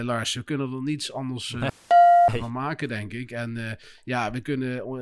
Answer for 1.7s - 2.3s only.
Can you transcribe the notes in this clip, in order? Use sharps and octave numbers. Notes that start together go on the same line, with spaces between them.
F5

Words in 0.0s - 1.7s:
Lars. We kunnen er niets anders Nee.